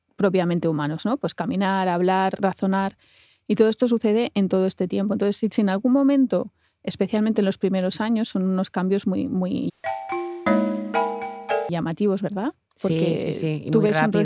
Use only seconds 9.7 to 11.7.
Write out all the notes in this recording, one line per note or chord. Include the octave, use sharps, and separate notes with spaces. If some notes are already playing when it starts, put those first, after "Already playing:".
E5 G5 A5
F4 G5
G#3 A#3 D#4 E4 C#5 D#5
A#4 E5 G5 G#5 B5
G5
A4 A#4 D5 E5 G5 G#5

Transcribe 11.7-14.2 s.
llamativos, ¿verdad? Porque sí, sí, sí. Y tú ves un rápidos.